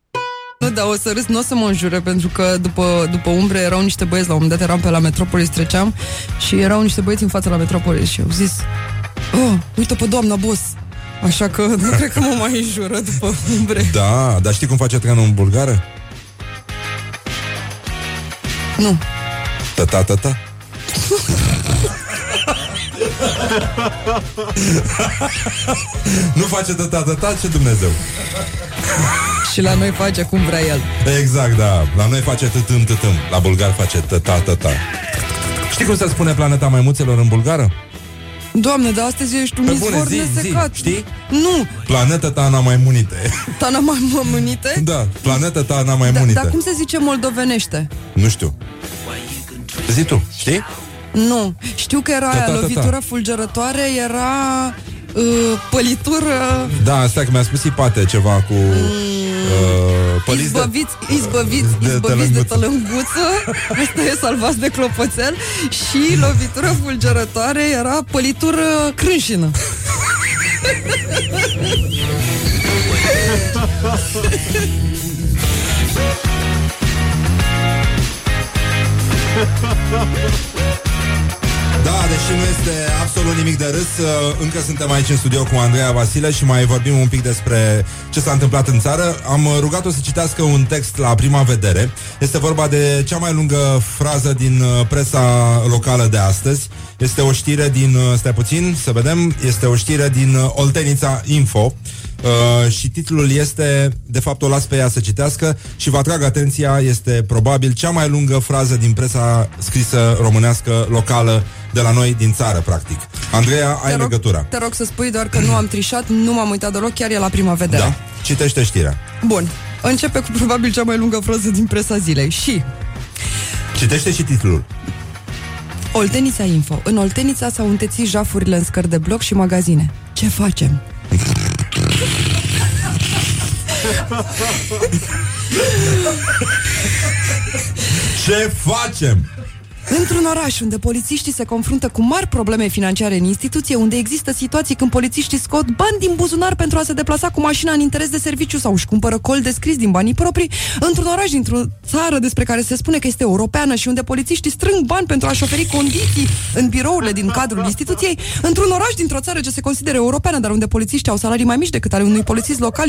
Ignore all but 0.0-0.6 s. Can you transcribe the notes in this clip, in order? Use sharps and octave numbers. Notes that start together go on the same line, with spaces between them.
B4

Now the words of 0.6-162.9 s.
Nu, dar o să râs, nu o să mă înjure Pentru că după, după umbre erau niște băieți La un moment dat eram pe la Metropolis, treceam Și erau niște băieți în fața la Metropolis Și au zis Oh, uite pe doamna boss Așa că nu cred că mă mai înjură după umbre Da, dar știi cum face trenul în bulgară? Nu Tăta, tăta. nu face tăta, tăta, ce Dumnezeu. Și la noi face cum vrea el Exact, da. La noi face tătâm, tătâm. La bulgar face tăta, tăta. Știi cum se spune planeta maimuțelor în bulgară? Doamne, dar astăzi ești un Pe bune, izvor zi, zi, nesecat știi? Nu, Planeta ta n-a mai munite. Tana mai mămânite da, planeta ta n-a mai da, munite. Dar cum se zice moldovenește? Nu știu. Zi tu, știi? Nu, știu că era Ta, ta, aia ta, ta. lovitură fulgerătoare Era uh, pălitură Da, stai că mi-a spus Ipate ceva cu... Uh, păliți de- Izbăviți, izbăviți, de izbăviți de tălânguță. tălânguță Asta e salvați de clopoțel Și lovitură fulgerătoare Era pălitură crânșină Da, deși nu este absolut nimic de râs, uh, încă suntem aici în studio cu Andreea Vasile și mai vorbim un pic despre ce s-a întâmplat în țară. Am uh, rugat-o să citească un text la prima vedere. Este vorba de cea mai lungă frază din uh, presa locală de astăzi. Este o știre din, stai puțin, să vedem, este o știre din Oltenița Info. Uh, și titlul este, de fapt o las pe ea să citească și vă atrag atenția, este probabil cea mai lungă frază din presa scrisă românească locală de la noi din țară, practic. Andreea, ai te rog, legătura. Te rog să spui doar că nu am trișat, nu m-am uitat deloc, chiar e la prima vedere. Da, citește știrea. Bun, începe cu probabil cea mai lungă frază din presa zilei și... Citește și titlul. Oltenița Info. În Oltenița s-au întețit jafurile în scări de bloc și magazine. Ce facem? Ce facem? Într-un oraș unde polițiștii se confruntă cu mari probleme financiare în instituție, unde există situații când polițiștii scot bani din buzunar pentru a se deplasa cu mașina în interes de serviciu sau își cumpără col de scris din banii proprii, într-un oraș dintr-o țară despre care se spune că este europeană și unde polițiștii strâng bani pentru a-și oferi condiții în birourile din cadrul instituției, într-un oraș dintr-o țară ce se consideră europeană, dar unde polițiștii au salarii mai mici decât ale unui polițist local,